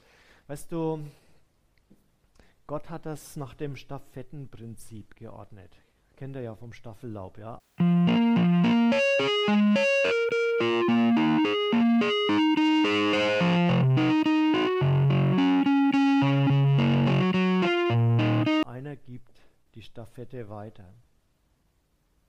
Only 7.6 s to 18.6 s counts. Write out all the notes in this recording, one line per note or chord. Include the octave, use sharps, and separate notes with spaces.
F3
A#3
F3
A#3
C#5
G#4
G#3
C#5
A#4
A#4
F4
A#3
D#4
G#4
A#3
G#4
D#4
D#4
G#4
C5
F3
C3
D#4
D#4
F#4
C#3
F#3
C#4
C#4
C#4
C#3
C#3
A#3
F#3
F#3
F4
A#2
D#4
D#4